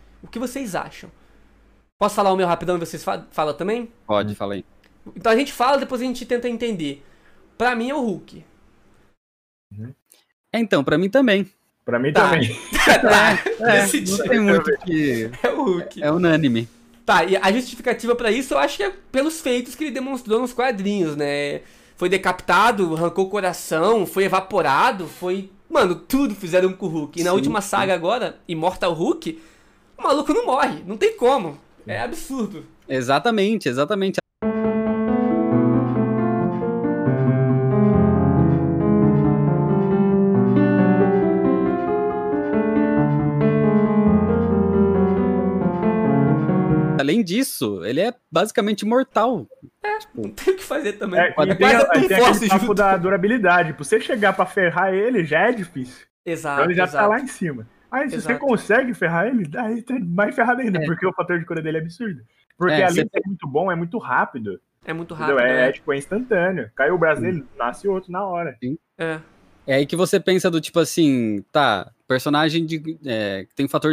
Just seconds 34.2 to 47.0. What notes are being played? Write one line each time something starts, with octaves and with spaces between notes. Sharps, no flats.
A3
A3
A3
B3
E4
B2
C4
A3
F4
F3
A#3
D4
C3
C3
C3
G#3
F2
C#3
E3
E3
G#3
D3
D3
F3
G3
G3
G3
B2
D4
F#3
G4
E4
C4
F4
G#4
G#4
D4
A3
D4
D3
D3
A3
G#3
G#3
F2
A#3
G3
G3
F#3
B3
F#3
F3
A3
C#3
D#3
F#3
D#3